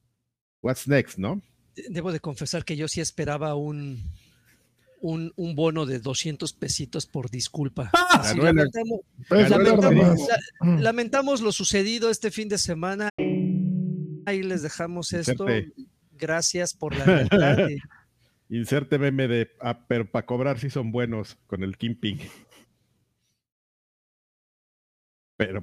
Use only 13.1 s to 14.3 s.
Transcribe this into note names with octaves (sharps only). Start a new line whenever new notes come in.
D3 D#3 F#3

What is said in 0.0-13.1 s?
What's next, no? Debo de confesar que yo sí esperaba un, un, un, bono de 200 pesitos por disculpa. Ah, Sí, lamentamos, Pues, lamentamos, más. la- lamentamos lo sucedido este fin de semana,